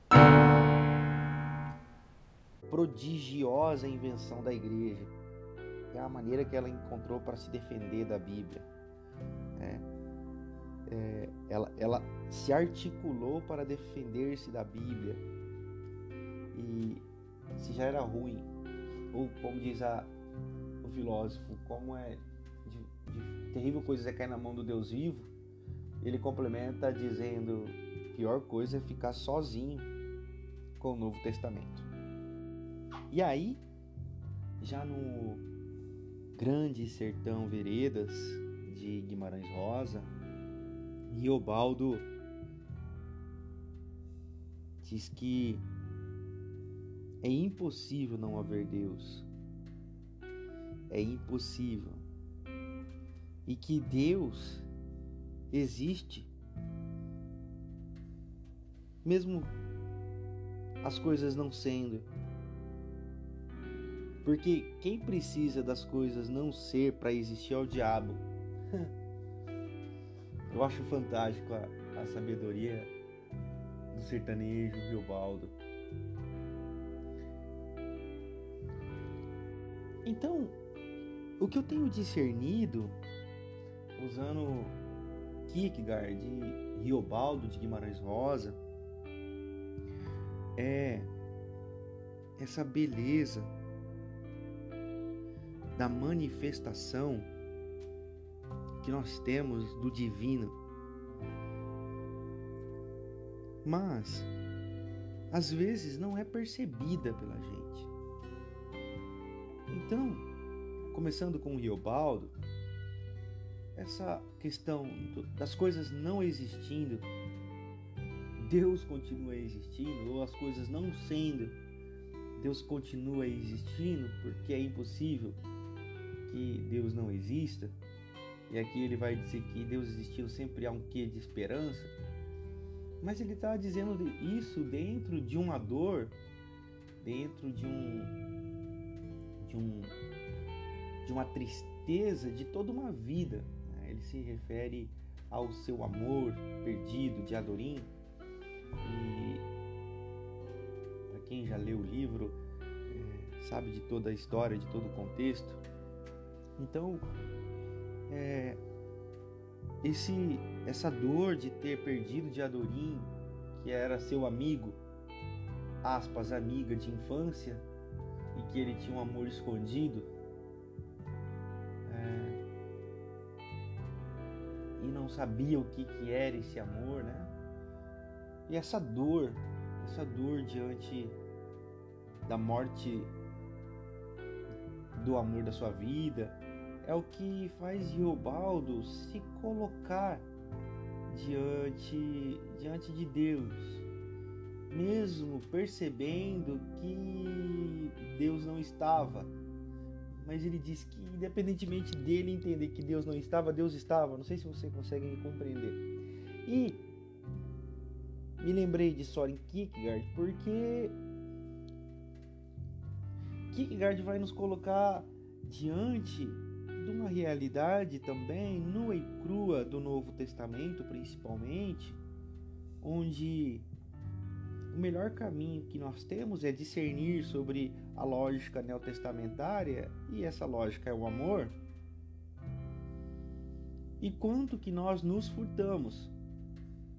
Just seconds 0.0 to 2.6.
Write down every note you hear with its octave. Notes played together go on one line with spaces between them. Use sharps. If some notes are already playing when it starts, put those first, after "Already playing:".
D2 A#2 B3 E6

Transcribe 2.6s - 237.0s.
prodigiosa invenção da igreja. É a maneira que ela encontrou para se defender da Bíblia. É, é, ela, ela se articulou para defender-se da Bíblia. E se já era ruim, ou como diz a, o filósofo, como é de, de terrível coisa é cair na mão do Deus vivo, ele complementa dizendo: pior coisa é ficar sozinho com o Novo Testamento. E aí, já no grande sertão Veredas de Guimarães Rosa, Riobaldo diz que é impossível não haver Deus. É impossível. E que Deus existe. Mesmo as coisas não sendo. Porque quem precisa das coisas não ser para existir é o diabo. Eu acho fantástico a, a sabedoria do sertanejo Riobaldo. Então, o que eu tenho discernido, usando Kierkegaard, de Riobaldo de Guimarães Rosa, é essa beleza da manifestação que nós temos do divino. Mas às vezes não é percebida pela gente. Então, começando com o Riobaldo, essa questão das coisas não existindo Deus continua existindo, ou as coisas não sendo, Deus continua existindo, porque é impossível que Deus não exista. E aqui ele vai dizer que Deus existiu sempre há um quê de esperança. Mas ele está dizendo isso dentro de uma dor, dentro de um, de um, de uma tristeza de toda uma vida. Ele se refere ao seu amor perdido de Adorim e para quem já leu o livro, é, sabe de toda a história, de todo o contexto. Então, é, esse, essa dor de ter perdido de Adorim, que era seu amigo, aspas, amiga de infância, e que ele tinha um amor escondido, e não sabia o que, que era esse amor, né? E essa dor, essa dor diante da morte do amor da sua vida, é o que faz Riobaldo se colocar diante, diante de Deus, mesmo percebendo que Deus não estava. Mas ele diz que, independentemente dele entender que Deus não estava, Deus estava. Não sei se você consegue me compreender. E me lembrei de Soren Kierkegaard porque Kierkegaard vai nos colocar diante de uma realidade também nua e crua do Novo Testamento, principalmente, onde o melhor caminho que nós temos é discernir sobre a lógica neotestamentária, e essa lógica é o amor. E quanto que nós nos furtamos,